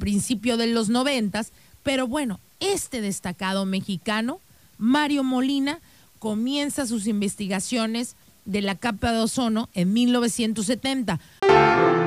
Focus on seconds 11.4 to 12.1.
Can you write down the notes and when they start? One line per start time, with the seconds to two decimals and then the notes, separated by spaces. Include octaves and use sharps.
11.42 G4
11.49 D2 F4 A4
11.74 C3 E3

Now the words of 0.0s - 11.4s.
principio de los noventas, pero bueno, este destacado mexicano, Mario Molina, comienza sus investigaciones de la capa de ozono en 1970.